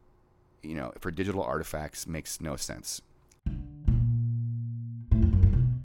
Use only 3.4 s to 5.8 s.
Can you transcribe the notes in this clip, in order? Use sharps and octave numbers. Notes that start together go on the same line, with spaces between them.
D3
A#2
A2
F2
F#2
G2
B2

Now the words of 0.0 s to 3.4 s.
you know, for digital artifacts makes no sense.